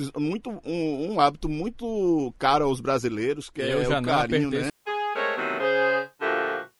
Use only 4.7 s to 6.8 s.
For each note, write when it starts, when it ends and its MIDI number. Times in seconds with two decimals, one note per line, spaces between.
4.86 5.14 68
5.15 5.32 56
5.15 5.32 57
5.15 5.32 60
5.15 5.32 70
5.15 5.32 73
5.36 5.56 48
5.36 5.56 51
5.36 5.56 52
5.36 5.56 54
5.36 5.56 57
5.36 5.56 59
5.59 5.98 49
5.59 5.98 68
5.59 5.98 72
6.21 6.58 46
6.21 6.58 50
6.21 6.58 53
6.21 6.58 57
6.21 6.58 66
6.21 6.58 67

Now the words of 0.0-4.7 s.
muito, um, um hábito muito caro aos brasileiros, que eu é já o não carinho, apertei né?